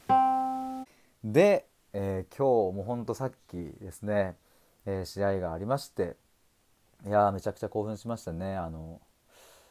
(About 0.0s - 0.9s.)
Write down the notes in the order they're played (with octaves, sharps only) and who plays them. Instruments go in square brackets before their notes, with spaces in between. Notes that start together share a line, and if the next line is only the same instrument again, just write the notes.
[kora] C4